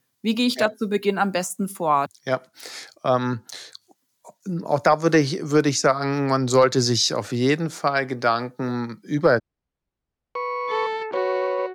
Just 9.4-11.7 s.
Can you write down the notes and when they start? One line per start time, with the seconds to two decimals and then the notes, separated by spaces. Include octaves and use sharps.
10.35 B4 C#6
10.70 A4
11.13 F#4 B4 C#5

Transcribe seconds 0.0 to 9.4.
Wie gehe ich da zu Beginn am besten vor? Ja, ähm, auch da würde ich, würde ich sagen, man sollte sich auf jeden Fall Gedanken über